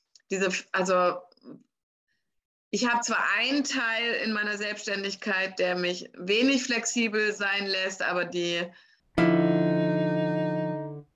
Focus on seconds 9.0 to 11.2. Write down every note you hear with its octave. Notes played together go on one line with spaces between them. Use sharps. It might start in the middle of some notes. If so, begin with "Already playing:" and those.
D3 F3 D#4 E4 F5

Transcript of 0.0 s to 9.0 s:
diese, also ich habe zwar einen Teil in meiner Selbstständigkeit, der mich wenig flexibel sein lässt, aber die